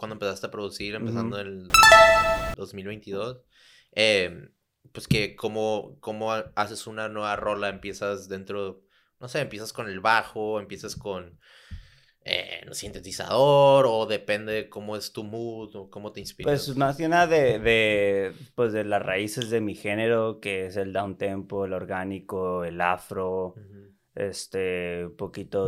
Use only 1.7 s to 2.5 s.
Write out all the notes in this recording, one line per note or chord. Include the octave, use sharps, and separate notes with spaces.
E6
A5
E5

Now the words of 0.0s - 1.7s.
cuando empezaste a producir, empezando en el